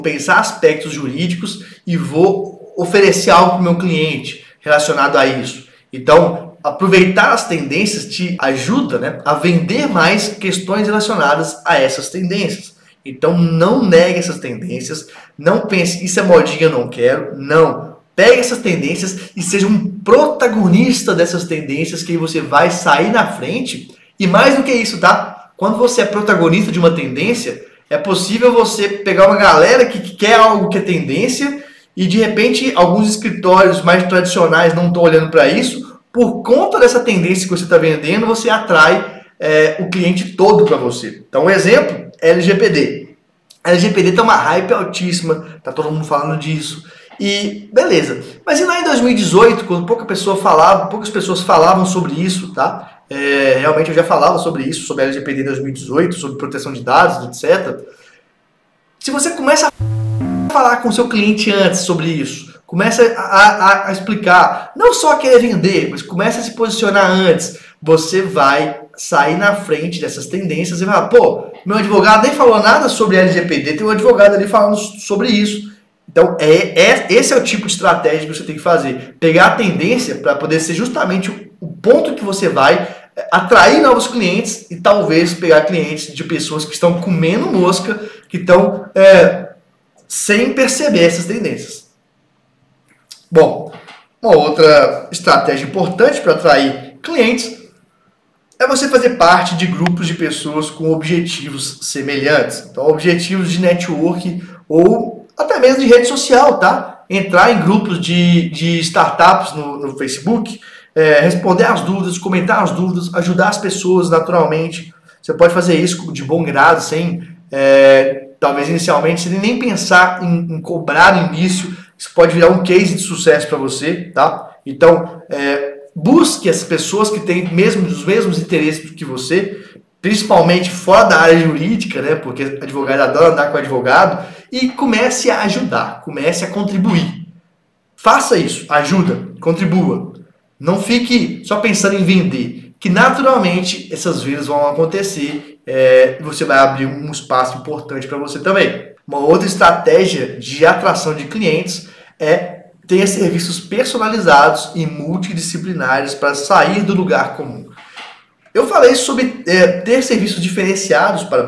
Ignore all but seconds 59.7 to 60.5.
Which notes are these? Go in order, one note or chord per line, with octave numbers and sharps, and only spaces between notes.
A2
F#3 C4